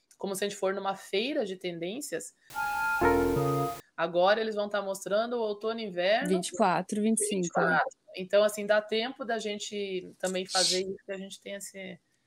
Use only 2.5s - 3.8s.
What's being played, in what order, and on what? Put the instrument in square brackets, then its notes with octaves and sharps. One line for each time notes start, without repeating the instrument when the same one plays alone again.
[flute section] G#5 A5 F6
[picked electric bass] E1 C#4 [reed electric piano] F4 A4 A#4
[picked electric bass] C#3 [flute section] F5 D#6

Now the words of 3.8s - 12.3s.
agora eles vão estar tá mostrando o outono e inverno. 24, 25. 24. Então, assim, dá tempo da gente também fazer isso, que a gente tem esse